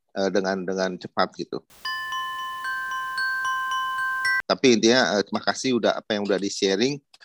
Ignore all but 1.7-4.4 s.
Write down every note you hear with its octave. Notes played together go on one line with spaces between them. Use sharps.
C6 A6
C6
C6
C6 G6
C6
G6
C6
C6
G6
G6 B6